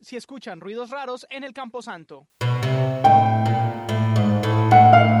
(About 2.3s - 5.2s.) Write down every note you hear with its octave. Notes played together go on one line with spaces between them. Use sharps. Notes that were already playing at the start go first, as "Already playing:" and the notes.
B2
C3
A2 G5
A#2
A2
G#2
A2
A2 F#5
F5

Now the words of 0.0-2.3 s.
si escuchan ruidos raros en el Camposanto.